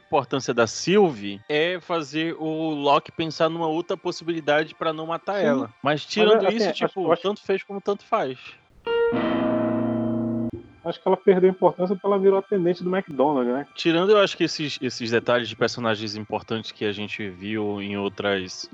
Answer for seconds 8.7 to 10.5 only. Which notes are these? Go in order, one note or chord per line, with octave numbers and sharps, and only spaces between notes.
A#4
A#2 C4 E4 D#5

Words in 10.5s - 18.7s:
Acho que ela perdeu importância porque ela virou atendente do McDonald's, né? Tirando, eu acho que esses, esses detalhes de personagens importantes que a gente viu em outras.